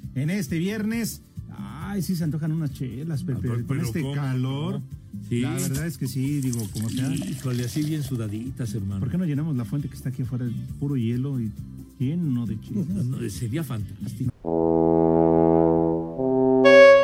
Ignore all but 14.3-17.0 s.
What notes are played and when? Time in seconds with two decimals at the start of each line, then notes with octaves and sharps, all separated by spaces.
14.45 E2
16.18 C3
16.65 C#5